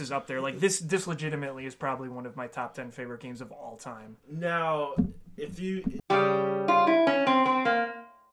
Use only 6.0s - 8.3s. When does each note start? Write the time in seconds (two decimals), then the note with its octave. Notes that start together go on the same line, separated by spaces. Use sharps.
6.10 C#3 G3 G4
6.68 F4
6.87 E4
7.07 C#4
7.27 C4
7.46 C4
7.65 A#3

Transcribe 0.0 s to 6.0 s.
is up there. Like this, this legitimately is probably one of my top ten favorite games of all time. Now, if you